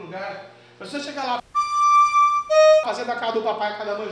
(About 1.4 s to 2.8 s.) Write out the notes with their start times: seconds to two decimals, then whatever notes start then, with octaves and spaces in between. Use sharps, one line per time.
1.55 D6
2.50 D#5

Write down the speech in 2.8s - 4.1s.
fazendo a casa do papai com a da mãe